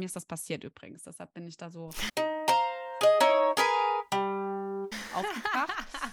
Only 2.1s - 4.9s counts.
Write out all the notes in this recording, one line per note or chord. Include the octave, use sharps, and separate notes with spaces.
D#4
C5 F5 A#5
G#4 D#5
D#4 E4 C#5
G#4 A#4 B4 G#5
G3